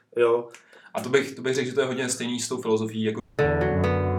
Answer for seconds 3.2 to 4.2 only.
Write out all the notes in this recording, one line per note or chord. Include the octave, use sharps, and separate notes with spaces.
E2 D3
F#3
F#2
B3